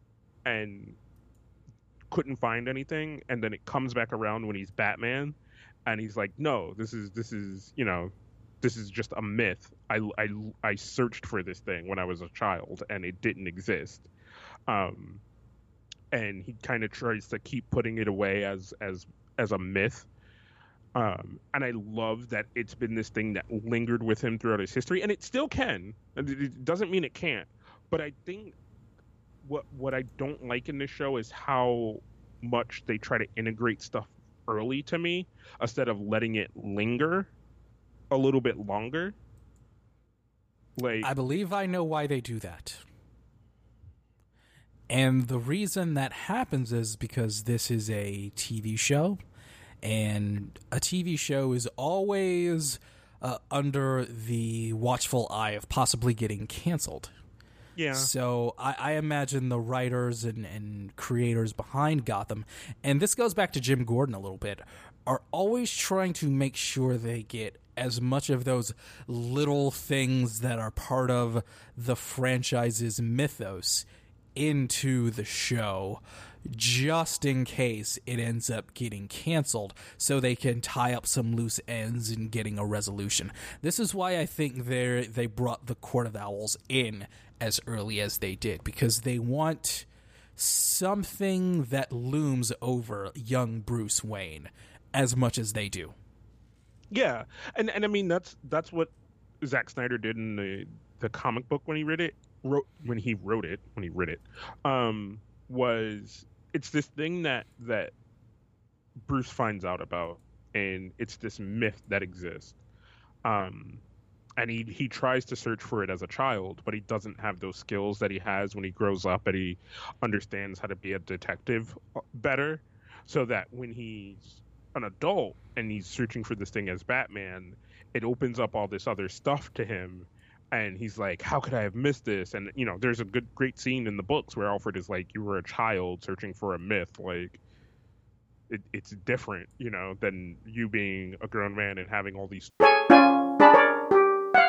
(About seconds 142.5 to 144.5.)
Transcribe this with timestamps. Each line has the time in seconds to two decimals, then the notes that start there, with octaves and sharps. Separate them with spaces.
142.60 G#4 A4 C#5 G#5
142.90 C#4 F4 D5 G#5
143.40 D4 G#4 D5 A5 B5
143.54 A#4 C#5 D5
143.91 G4
144.34 F5 F#5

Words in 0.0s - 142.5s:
and couldn't find anything. And then it comes back around when he's Batman, and he's like, "No, this is this is you know." This is just a myth. I, I, I searched for this thing when I was a child and it didn't exist. Um, and he kind of tries to keep putting it away as as as a myth um, and I love that it's been this thing that lingered with him throughout his history, and it still can. It doesn't mean it can't, but I think what what I don't like in this show is how much they try to integrate stuff early to me instead of letting it linger a little bit longer. Like I believe I know why they do that. And the reason that happens is because this is a TV show and a TV show is always uh, under the watchful eye of possibly getting canceled. Yeah. So I, I imagine the writers and, and creators behind Gotham, and this goes back to Jim Gordon a little bit, are always trying to make sure they get as much of those little things that are part of the franchise's mythos into the show just in case it ends up getting canceled so they can tie up some loose ends and getting a resolution. This is why I think they they brought the Court of Owls in as early as they did because they want something that looms over young Bruce Wayne as much as they do. Yeah. And and I mean that's that's what Zack Snyder did in the the comic book when he read it wrote when he wrote it when he read it um, was it's this thing that that Bruce finds out about, and it's this myth that exists. Um, and he he tries to search for it as a child, but he doesn't have those skills that he has when he grows up, and he understands how to be a detective better. So that when he's an adult and he's searching for this thing as Batman, it opens up all this other stuff to him and he's like, "How could I have missed this?" And you know, there's a good, great scene in the books where Alfred is like, "You were a child searching for a myth. Like, it, it's different, you know, than you being a grown man and having all these